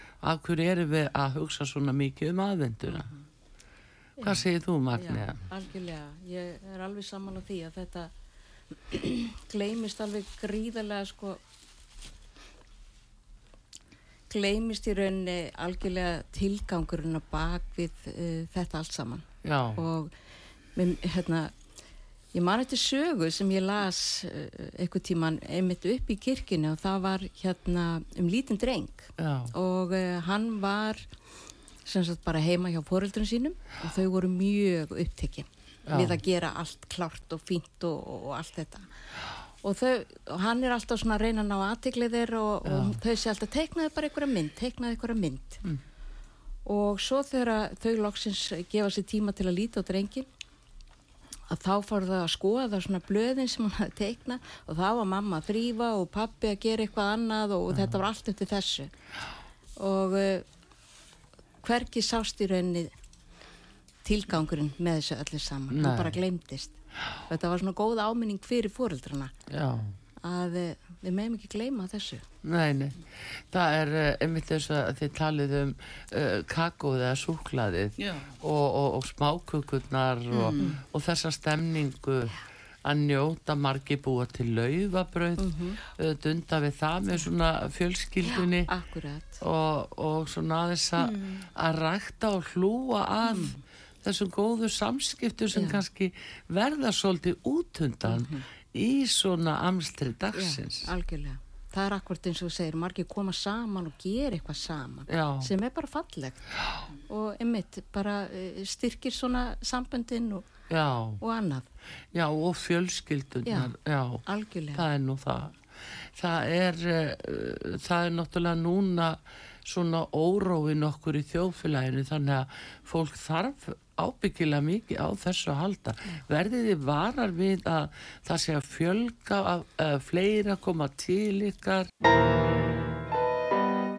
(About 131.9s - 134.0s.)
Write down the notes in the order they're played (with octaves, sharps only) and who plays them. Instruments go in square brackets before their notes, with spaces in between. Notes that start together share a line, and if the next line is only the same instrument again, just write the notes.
[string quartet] D#2 A#2 E3 [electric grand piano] E4 A#4 C5 [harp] A#5
[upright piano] B4 A5 [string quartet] D#5
[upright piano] G3 B3 B5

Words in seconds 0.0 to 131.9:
af hverju erum við að hugsa svona mikið um aðvenduna -hmm. Hvað segir þú Magníða? Algjörlega, ég er alveg saman á því að þetta gleimist alveg gríðarlega sko gleimist í rauninni algjörlega tilgangurinn að bak við uh, þetta allt saman Já. og með, hérna ég man eftir sögu sem ég las uh, eitthvað tíman einmitt upp í kirkina og það var hérna um lítinn dreng Já. og uh, hann var sem sagt bara heima hjá foreldrun sínum og þau voru mjög upptekinn við að gera allt klart og fínt og, og, allt þetta. Og, þau, og hann er alltaf svona að reyna að ná aðtiklið þeir og, og þau sé alltaf teiknaði bara einhverja mynd, teiknaði einhverja mynd. Mm. og svo þegar þau loksins gefa sér tíma til að líta á drengin að þá fór það að skoða svona blöðin sem hann hafði teikna og þá var mamma að þrýfa og pappi að gera eitthvað annað og þetta var allt eftir þessu. Og uh, hverki sást í rauninni tilgangurinn með þessu öllu saman. Það bara glemtist þetta var svona góð áminning fyrir fóreldrana að eh, við meðum ekki gleyma þessu. Nei, nei, það er uh, einmitt þess að þið talið um uh, kakóð eða súklaðið og, og, og smákukurnar mm. og, og þessa stemningu að njóta margi búa til laufabröð mm -hmm. dunda við það með svona fjölskyldunni Já, og, og svona aðeins að mm. að rækta og hlúa að mm. Þessum góðu samskiptu sem Já. kannski verða svolítið útundan -hmm. í svona amstri dagsins. Já, algjörlega. Það er akkurat eins og þú segir, margir koma saman og gera eitthvað saman Já. sem er bara fallegt. Og einmitt bara eh, styrkir svona samböndin og já. og annað. Já og fjölskyldunar Já, algjörlega. Það er nú það. Það er, uh, það er náttúrulega núna svona óróin okkur í þjófélaginu þannig að fólk þarf ábyggilega mikið á þessu að halda verðið þið varar við að það sé að fjölga að, að fleira koma til ykkar